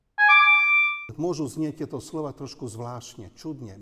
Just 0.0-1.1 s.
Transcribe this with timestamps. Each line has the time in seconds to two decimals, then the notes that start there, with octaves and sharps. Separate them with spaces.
0.19 G#5
0.29 D6
0.39 D6